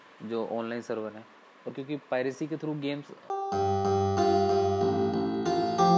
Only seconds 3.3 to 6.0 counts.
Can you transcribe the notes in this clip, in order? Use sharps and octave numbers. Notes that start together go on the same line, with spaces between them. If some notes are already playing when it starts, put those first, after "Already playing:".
Already playing: G4
G2
G2
G2 F4
G2
A1
A1
A1 F4
F3 G4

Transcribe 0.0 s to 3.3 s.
जो ऑनलाइन सर्वर हैं। और क्योंकि पायरेसी के थ्रू गेम्स